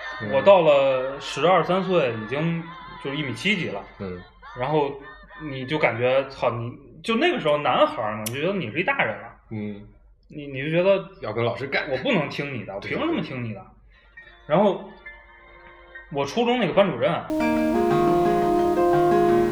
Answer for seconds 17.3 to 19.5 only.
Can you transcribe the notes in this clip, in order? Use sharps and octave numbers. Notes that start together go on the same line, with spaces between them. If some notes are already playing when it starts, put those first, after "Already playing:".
Already playing: D#4
A#3
A#3
G#3 F4
D#3
F3
G#3
D#4
D#4
F4 C5
D#3
G#3
A#2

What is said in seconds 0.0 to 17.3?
嗯。我到了十二三岁已经就是一米七几了，嗯，然后你就感觉操你就那个时候男孩儿嘛，就觉得你是一大人了，嗯，你你就觉得要跟老师干。我不能听你的，我凭什么听你的？然后我初中那个班主任，